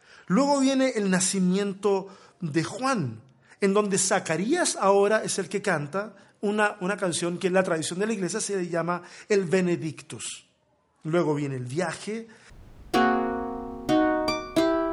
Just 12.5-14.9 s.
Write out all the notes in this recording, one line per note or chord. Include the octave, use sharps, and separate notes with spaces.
A#3 C4 F#4 G#4
D#4 F#4
D6
E4 G4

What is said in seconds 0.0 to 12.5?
Luego viene el nacimiento de Juan, en donde Zacarías ahora es el que canta una, una canción que en la tradición de la iglesia se llama el Benedictus. Luego viene el viaje